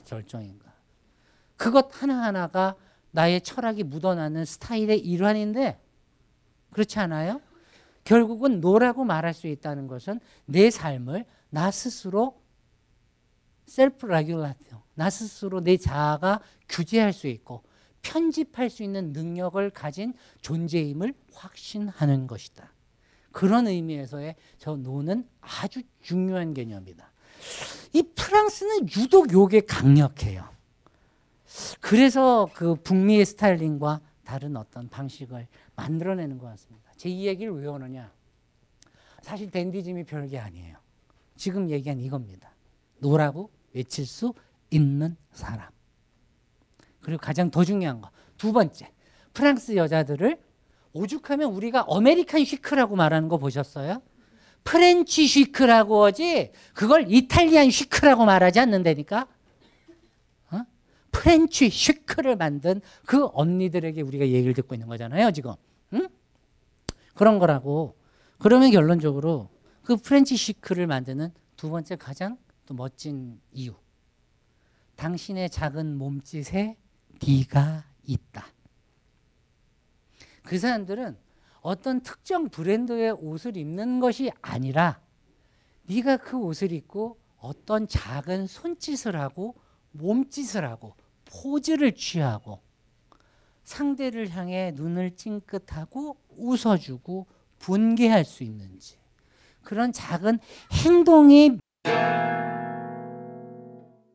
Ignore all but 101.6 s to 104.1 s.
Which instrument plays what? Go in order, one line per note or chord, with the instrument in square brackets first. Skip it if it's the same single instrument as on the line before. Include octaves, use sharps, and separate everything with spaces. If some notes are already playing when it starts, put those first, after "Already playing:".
[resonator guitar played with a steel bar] B2 E3 A3 A#3